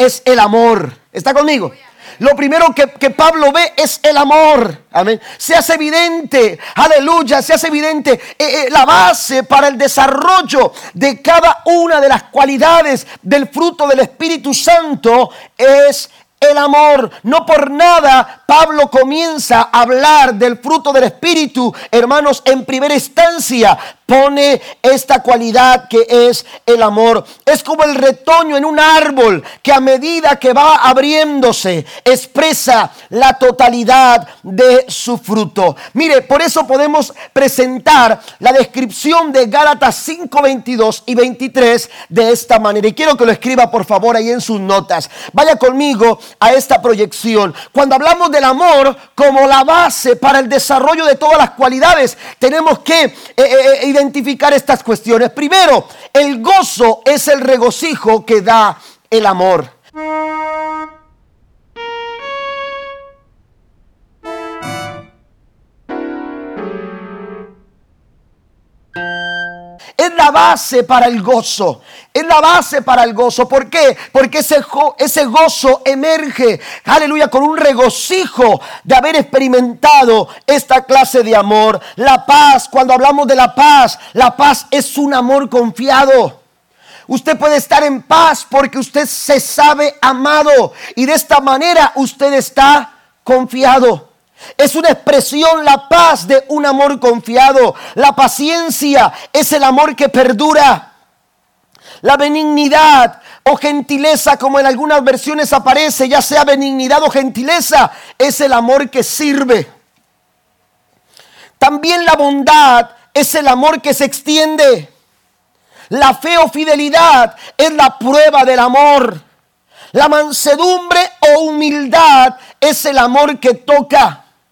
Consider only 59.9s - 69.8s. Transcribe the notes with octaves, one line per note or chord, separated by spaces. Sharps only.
D#4
A#4
C#5
E4 F4 A4 E5 F5
G#1 A2 F3 D5 F#5
C4 D4 E4 F#4 A#4 F#5
F#3 G3 A3 G4 G#4
F3 G6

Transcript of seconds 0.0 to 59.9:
es el amor. ¿Está conmigo? Lo primero que, Pablo ve es el amor. Amén. Se hace evidente, aleluya, se hace evidente eh, eh, la base para el desarrollo de cada una de las cualidades del fruto del Espíritu Santo es el amor. No por nada Pablo comienza a hablar del fruto del Espíritu, hermanos, en primera instancia pone esta cualidad que es el amor. Es como el retoño en un árbol que a medida que va abriéndose expresa la totalidad de su fruto. Mire, por eso podemos presentar la descripción de Gálatas 5, 22 y 23 de esta manera. Y quiero que lo escriba por favor ahí en sus notas. Vaya conmigo a esta proyección. Cuando hablamos del amor como la base para el desarrollo de todas las cualidades, tenemos que... Eh, eh, eh, identificar estas cuestiones. Primero, el gozo es el regocijo que da el amor.